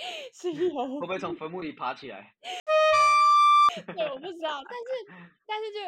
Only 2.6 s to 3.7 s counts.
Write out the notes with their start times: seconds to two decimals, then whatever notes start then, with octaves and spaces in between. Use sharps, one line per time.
2.68 D#5
2.93 D6